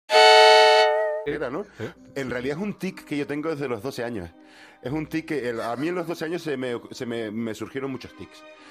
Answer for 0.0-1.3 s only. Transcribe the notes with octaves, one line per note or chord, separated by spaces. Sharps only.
A4 D#5 F#5